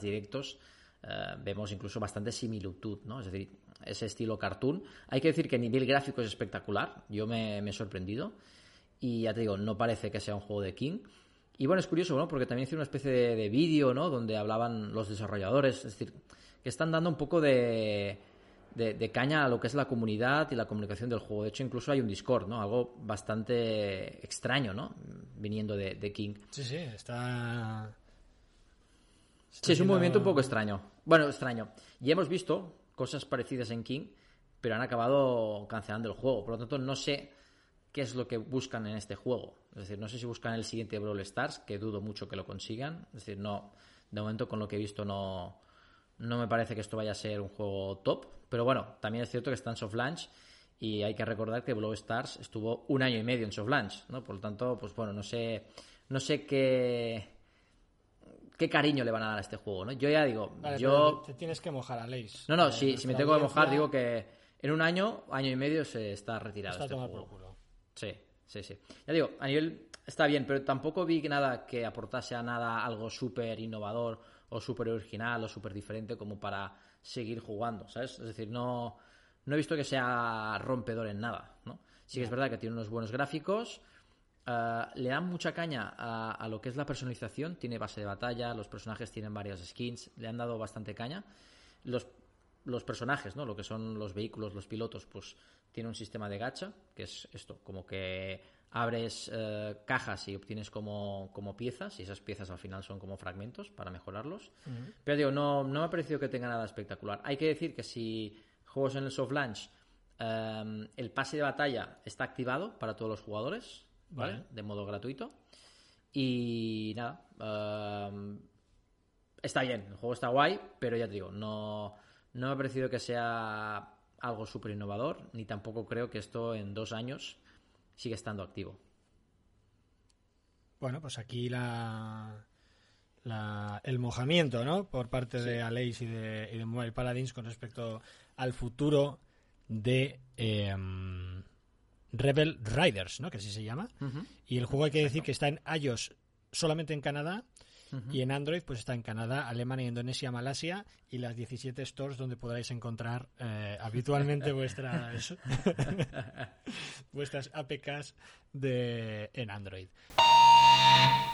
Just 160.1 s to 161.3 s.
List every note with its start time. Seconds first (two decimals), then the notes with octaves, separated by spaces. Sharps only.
160.19 C2 A#5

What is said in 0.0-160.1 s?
directos eh, vemos incluso bastante similitud, ¿no? Es decir, ese estilo cartoon. Hay que decir que a nivel gráfico es espectacular. Yo me, me he sorprendido. Y ya te digo, no parece que sea un juego de King. Y bueno, es curioso, ¿no? Porque también hice una especie de, de vídeo, ¿no? Donde hablaban los desarrolladores. Es decir, que están dando un poco de, de, de caña a lo que es la comunidad y la comunicación del juego. De hecho, incluso hay un Discord, ¿no? Algo bastante extraño, ¿no? Viniendo de, de King. Sí, sí, está... Sí, es un movimiento un poco extraño. Bueno, extraño. Y hemos visto cosas parecidas en King, pero han acabado cancelando el juego. Por lo tanto, no sé qué es lo que buscan en este juego. Es decir, no sé si buscan el siguiente Brawl Stars, que dudo mucho que lo consigan. Es decir, no, de momento con lo que he visto no, no me parece que esto vaya a ser un juego top. Pero bueno, también es cierto que está en soft launch y hay que recordar que Brawl Stars estuvo un año y medio en soft launch, ¿no? Por lo tanto, pues bueno, no sé, no sé qué, qué cariño le van a dar a este juego, ¿no? Yo ya digo, Vale, yo... te, tienes que mojar, Aleix. No, no, Eh, si, me tengo que mojar, digo que en un año, año y medio se está retirado Está a este juego. por culo. Sí, sí, sí. Ya digo, a nivel está bien, pero tampoco vi nada que aportase a nada algo súper innovador o súper original o súper diferente como para seguir jugando, ¿sabes? Es decir, no, no he visto que sea rompedor en nada, ¿no? Sí que es verdad que tiene unos buenos gráficos, eh, le dan mucha caña a, a lo que es la personalización, tiene base de batalla, los personajes tienen varias skins, le han dado bastante caña. Los, los personajes, ¿no? Lo que son los vehículos, los pilotos, pues tiene un sistema de gacha, que es esto, como que abres eh, cajas y obtienes como, como piezas, y esas piezas al final son como fragmentos para mejorarlos. Pero digo, no, no me ha parecido que tenga nada espectacular. Hay que decir que si juegos en el soft launch, eh, el pase de batalla está activado para todos los jugadores, ¿vale? Vale. De modo gratuito. Y nada, eh, está bien, el juego está guay, pero ya te digo, no, no me ha parecido que sea algo súper innovador, ni tampoco creo que esto en dos años siga estando activo. Bueno, pues aquí la, la- el mojamiento, ¿no? Por parte de Aleix y de, y de Mobile Paladins con respecto al futuro de em, Rebel Riders, ¿no? Que así se llama. Y el juego hay que decir que está en iOS solamente en Canadá y en Android pues está en Canadá, Alemania, Indonesia, Malasia y las 17 stores donde podráis encontrar eh, habitualmente vuestras vuestras APKs de, en Android.